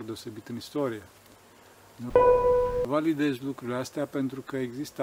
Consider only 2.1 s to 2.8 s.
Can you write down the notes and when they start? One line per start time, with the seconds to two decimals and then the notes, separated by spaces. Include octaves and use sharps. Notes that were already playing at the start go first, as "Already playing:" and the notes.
2.16 B4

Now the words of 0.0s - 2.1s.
deosebit în istorie. Nu